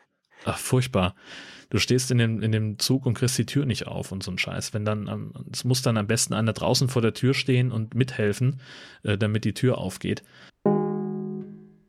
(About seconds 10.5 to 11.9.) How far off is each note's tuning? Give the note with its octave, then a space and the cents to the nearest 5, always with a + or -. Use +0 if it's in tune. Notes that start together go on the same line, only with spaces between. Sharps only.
D#3 +35 G#3 -25 F#4 +0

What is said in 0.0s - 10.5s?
Ach, furchtbar du stehst in dem, in dem Zug und kriegst die Tür nicht auf und so ein Scheiß. Wenn dann, es muss dann am besten einer draußen vor der Tür stehen und mithelfen, äh, damit die Tür aufgeht.